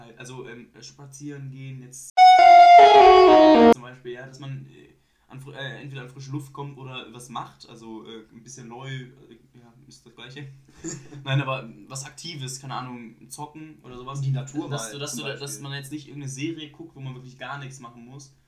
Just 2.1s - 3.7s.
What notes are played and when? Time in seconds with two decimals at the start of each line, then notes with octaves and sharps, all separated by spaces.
2.18 F#5
2.39 F5
2.59 F5
2.80 G#4
2.94 G#4
3.00 F#4
3.28 D#4
3.56 A#3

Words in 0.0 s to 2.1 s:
halt, also ähm, spazieren gehen, jetzt